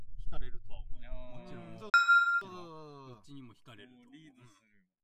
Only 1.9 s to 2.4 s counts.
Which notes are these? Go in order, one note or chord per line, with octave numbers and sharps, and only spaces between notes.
F6